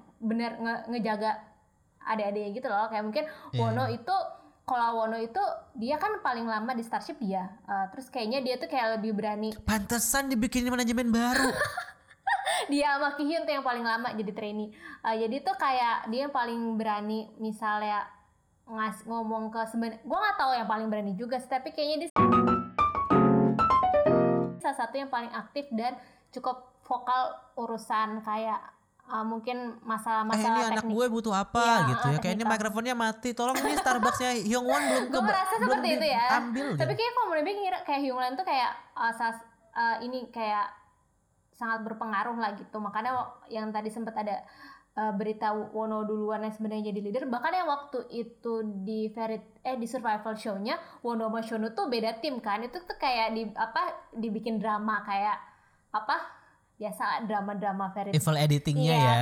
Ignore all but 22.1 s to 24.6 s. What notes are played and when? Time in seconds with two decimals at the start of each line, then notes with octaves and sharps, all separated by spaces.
22.16 A#2 F#3 B3 C#6
22.32 D#6
22.47 E6
22.79 D6
22.95 C#6
23.10 C#3 F#3 A3 C4 D#6
23.59 E6
23.70 C6
23.83 F#5
23.94 D5
24.06 C3 F3 A#3 D#5